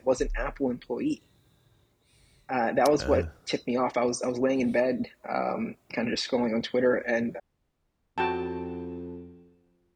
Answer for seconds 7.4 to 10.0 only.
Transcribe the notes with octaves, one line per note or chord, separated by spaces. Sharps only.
F2 F#4 G5 A5